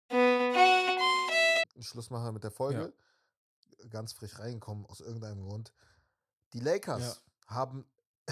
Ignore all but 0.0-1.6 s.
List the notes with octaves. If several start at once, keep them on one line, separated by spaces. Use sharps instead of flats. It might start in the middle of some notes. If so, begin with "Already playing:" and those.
B3
F#4 F#5
C6
E5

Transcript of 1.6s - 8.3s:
Schluss mache mit der Folge, ganz frisch reingekommen aus irgendeinem Grund. Die Lakers haben